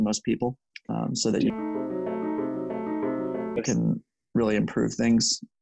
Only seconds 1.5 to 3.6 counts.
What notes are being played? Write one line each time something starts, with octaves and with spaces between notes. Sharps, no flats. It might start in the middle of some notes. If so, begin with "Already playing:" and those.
Already playing: A3
D#4
C3
F#3
A3
D#4
C3
F#3
A3
D#4
C3
F#3
A3